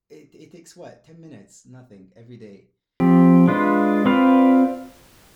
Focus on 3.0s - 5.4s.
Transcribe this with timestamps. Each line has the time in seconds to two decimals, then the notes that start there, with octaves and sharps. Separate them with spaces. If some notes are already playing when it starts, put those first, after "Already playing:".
Already playing: F3 C4 G4
3.48 G#3 D4 F4 B4
4.05 C4 F4 B4 D5 F5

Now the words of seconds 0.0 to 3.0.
It, it takes what 10 minutes nothing every day